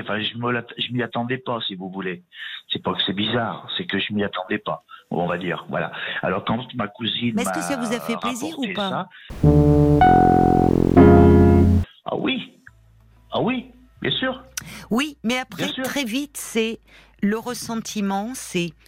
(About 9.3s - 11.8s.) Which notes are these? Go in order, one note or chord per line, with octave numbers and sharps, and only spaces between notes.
D#2 D3
F1 F#5
F2 C#3 G#3 F4